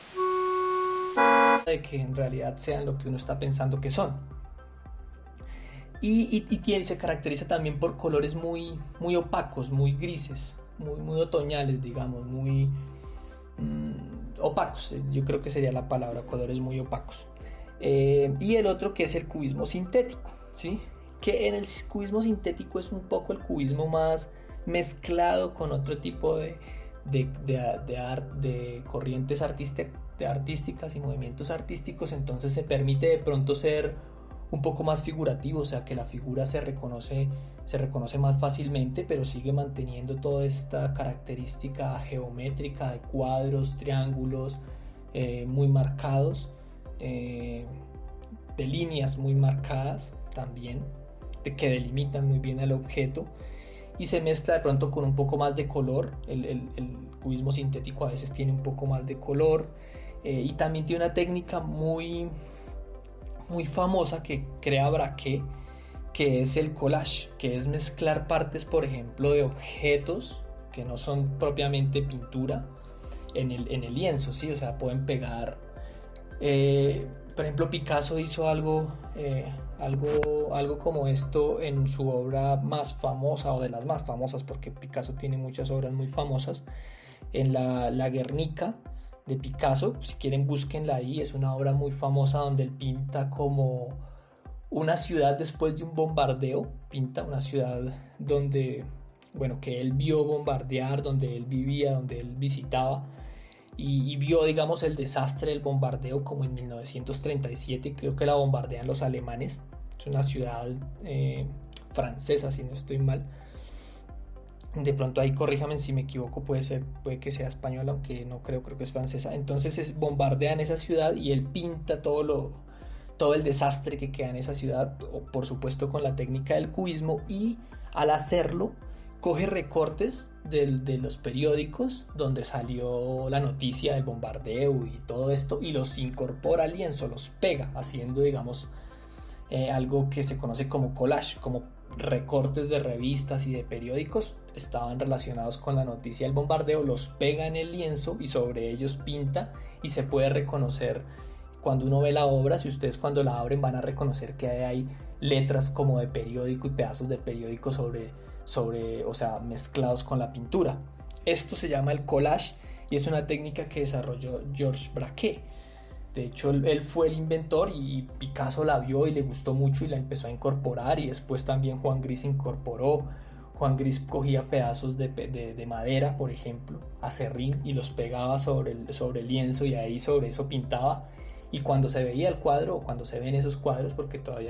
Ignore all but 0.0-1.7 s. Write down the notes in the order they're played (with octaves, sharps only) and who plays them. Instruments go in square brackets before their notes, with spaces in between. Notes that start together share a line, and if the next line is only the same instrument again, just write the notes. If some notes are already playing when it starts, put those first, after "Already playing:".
[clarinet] F#4
[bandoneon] A#3 C#4 B4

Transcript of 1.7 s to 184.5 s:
de que en realidad sean lo que uno está pensando que son. Y, tiene, se caracteriza también por colores muy, muy opacos, muy grises, muy, muy otoñales, digamos, muy mm, opacos, eh, yo creo que sería la palabra, colores muy opacos. Eh, y el otro que es el cubismo sintético, ¿sí? que en el cubismo sintético es un poco el cubismo más mezclado con otro tipo de, de, de, de corrientes artísticas y movimientos artísticos, entonces se permite de pronto ser un poco más figurativo, o sea que la figura se reconoce, se reconoce más fácilmente, pero sigue manteniendo toda esta característica geométrica de cuadros, triángulos eh, muy marcados, eh, de líneas muy marcadas también, que delimitan muy bien el objeto y se mezcla de pronto con un poco más de color. El, cubismo sintético a veces tiene un poco más de color eh, y también tiene una técnica muy muy famosa que crea Braque, que es el collage, que es mezclar partes, por ejemplo, de objetos que no son propiamente pintura en el, en el lienzo, ¿sí? O sea, pueden pegar. Eh, por ejemplo, Picasso hizo algo, eh, algo, algo como esto en su obra más famosa o de las más famosas, porque Picasso tiene muchas obras muy famosas, en la, la Guernica de Picasso, si quieren búsquenla ahí, es una obra muy famosa donde él pinta como una ciudad después de un bombardeo, pinta una ciudad donde, bueno, que él vio bombardear, donde él vivía, donde él visitaba y, vio, digamos, el desastre del bombardeo como en 1937, creo que la bombardean los alemanes, es una ciudad eh, francesa, si no estoy mal de pronto ahí corríjame si me equivoco, puede ser, puede que sea española, aunque no creo, creo que es francesa. Entonces es, bombardean esa ciudad y él pinta todo lo, todo el desastre que queda en esa ciudad, por supuesto con la técnica del cubismo, y al hacerlo coge recortes de los periódicos donde salió la noticia del bombardeo y todo esto y los incorpora al lienzo, los pega, haciendo digamos eh, algo que se conoce como collage, como recortes de revistas y de periódicos estaban relacionados con la noticia del bombardeo, los pega en el lienzo y sobre ellos pinta y se puede reconocer cuando uno ve la obra, si ustedes cuando la abren van a reconocer que hay letras como de periódico y pedazos de periódico sobre, sobre, o sea, mezclados con la pintura. Esto se llama el collage y es una técnica que desarrolló Georges Braquet. De hecho, él, fue el inventor y Picasso la vio y le gustó mucho y la empezó a incorporar y después también Juan Gris incorporó. Juan Gris cogía pedazos de, madera, por ejemplo, acerrín y los pegaba sobre el, lienzo y ahí sobre eso pintaba. Y cuando se veía el cuadro, o cuando se ven esos cuadros, porque todavía